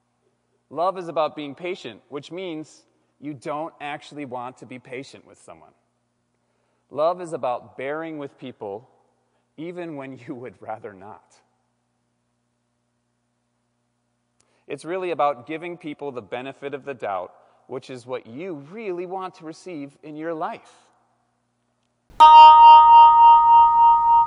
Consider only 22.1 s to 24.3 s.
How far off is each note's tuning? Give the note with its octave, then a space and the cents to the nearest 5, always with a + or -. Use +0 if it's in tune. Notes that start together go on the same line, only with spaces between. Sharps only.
A#5 +0 D#6 +0